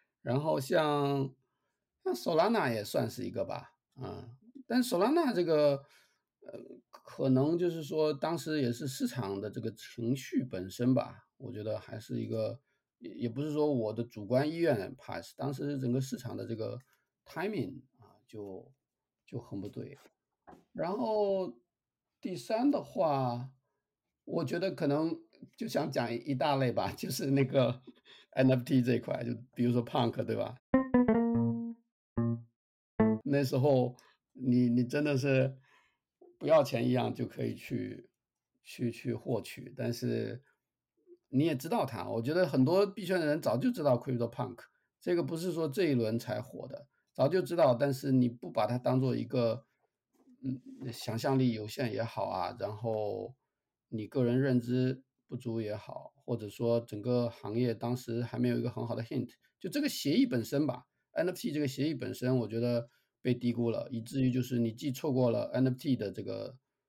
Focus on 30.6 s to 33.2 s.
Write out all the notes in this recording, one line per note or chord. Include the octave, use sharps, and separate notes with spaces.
C4
B3
A3
A#3
A#2
A#2
A2 A3